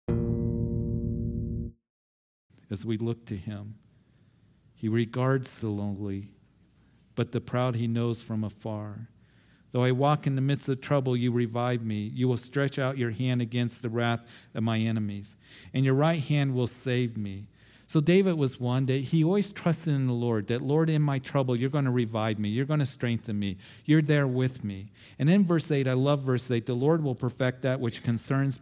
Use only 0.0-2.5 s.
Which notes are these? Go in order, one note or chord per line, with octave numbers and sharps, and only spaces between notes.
D#1 A1 A#2